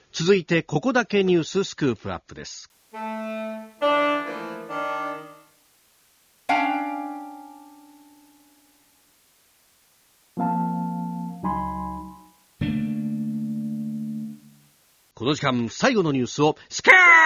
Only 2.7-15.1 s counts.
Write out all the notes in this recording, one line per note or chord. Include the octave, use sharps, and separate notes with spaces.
A3
D3 E3 D4
E3 F3 A3 A#3
D#3 D4
C#4 D4 F5 G5
F3 A#3 C4 F5 A5
C#2 F#3 D#4 G#5 B5 C6
D3 A3 A#3 D4